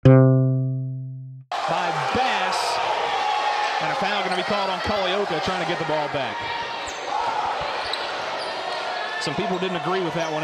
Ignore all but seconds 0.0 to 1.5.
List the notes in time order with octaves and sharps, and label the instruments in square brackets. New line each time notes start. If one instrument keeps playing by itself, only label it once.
[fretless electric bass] C3